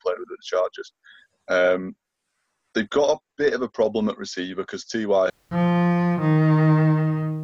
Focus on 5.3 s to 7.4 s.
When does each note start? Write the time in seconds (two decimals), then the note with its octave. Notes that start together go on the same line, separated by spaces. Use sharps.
5.53 F3
6.21 D#3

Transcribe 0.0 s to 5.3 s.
played with at the Chargers. Um, they've got a bit of a problem at receiver because T.Y.